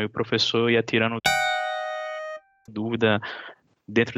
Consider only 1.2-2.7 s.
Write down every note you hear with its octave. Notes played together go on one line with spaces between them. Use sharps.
D#5 F#5 G5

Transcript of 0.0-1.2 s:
e o professor ia tirando